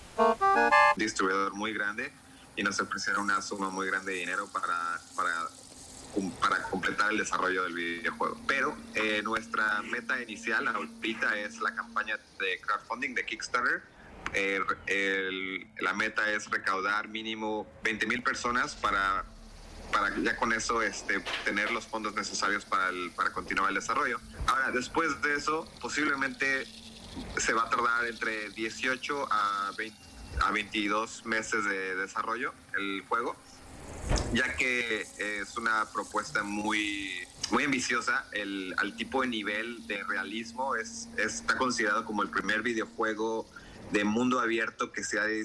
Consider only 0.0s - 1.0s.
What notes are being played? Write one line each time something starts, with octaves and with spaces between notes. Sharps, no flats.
A3 A#3
G4
A#3 D4 G#5
D5 G#5 A5 C6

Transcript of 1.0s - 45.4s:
distribuidor muy grande y nos ofrecieron una suma muy grande de dinero para, para, para el desarrollo del videojuego. Pero eh, nuestra meta inicial ahorita es la campaña de crowdfunding de Kickstarter el, el, la meta es recaudar mínimo 20 mil personas para, para ya con eso este, tener los fondos necesarios para, el, para continuar el desarrollo. Ahora, después de eso, posiblemente se va a tardar entre 18 a, 20, a 22 meses de desarrollo el juego, ya que es una propuesta muy muy ambiciosa. El, al tipo de nivel de realismo es, está considerado como el primer videojuego de mundo abierto que se ha,